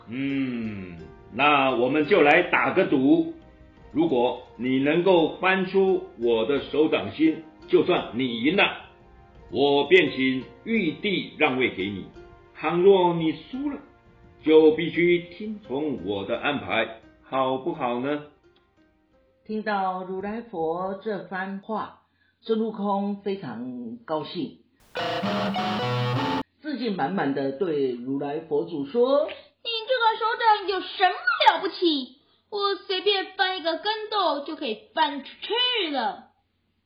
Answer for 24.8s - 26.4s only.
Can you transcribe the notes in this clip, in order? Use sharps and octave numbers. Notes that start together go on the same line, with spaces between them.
B4 C5 E5 F5
G3 G#3 A4 C5 D#5 F5
F#3 G#3 F#5
B2 B4
C4 C#4 A4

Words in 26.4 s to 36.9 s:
自信满满的对如来佛祖说：“你这个手掌有什么了不起？我随便翻一个跟斗就可以翻出去了。”